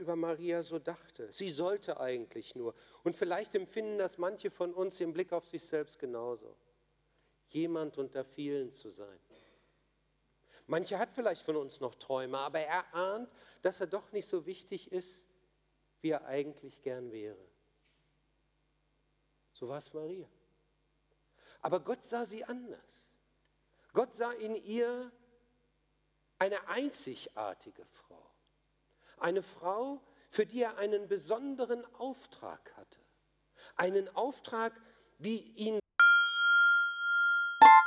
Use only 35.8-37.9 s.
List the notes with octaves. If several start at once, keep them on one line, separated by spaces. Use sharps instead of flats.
F6
A5 C6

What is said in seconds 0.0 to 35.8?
über Maria so dachte. Sie sollte eigentlich nur. Und vielleicht empfinden das manche von uns im Blick auf sich selbst genauso. Jemand unter vielen zu sein. Manche hat vielleicht von uns noch Träume, aber er ahnt, dass er doch nicht so wichtig ist, wie er eigentlich gern wäre. So war es Maria. Aber Gott sah sie anders. Gott sah in ihr eine einzigartige Frau. Eine Frau, für die er einen besonderen Auftrag hatte. Einen Auftrag, wie ihn